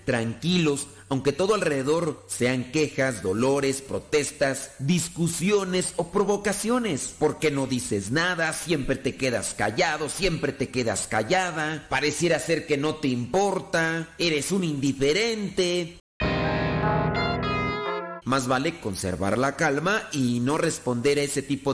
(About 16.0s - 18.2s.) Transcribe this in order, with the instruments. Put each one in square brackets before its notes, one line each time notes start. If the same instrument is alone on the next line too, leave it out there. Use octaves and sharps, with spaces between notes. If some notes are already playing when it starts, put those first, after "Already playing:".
[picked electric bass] B1 E2 G2 [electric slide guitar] D#3 C4 D#5
[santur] G5 G#5 A#5
G#3 A3
[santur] E4 A#4 [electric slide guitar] F5
[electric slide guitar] G#4
[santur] F3 E4